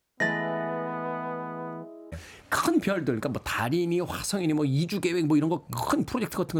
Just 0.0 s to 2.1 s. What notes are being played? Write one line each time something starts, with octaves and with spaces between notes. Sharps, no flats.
E3 G#3 A3 B3 E4 B4 A6 A#6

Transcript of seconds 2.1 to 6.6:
네. 큰 별들, 그러니까 뭐 달이니 화성이니 뭐 이주 계획 뭐 이런 거 큰 프로젝트 같은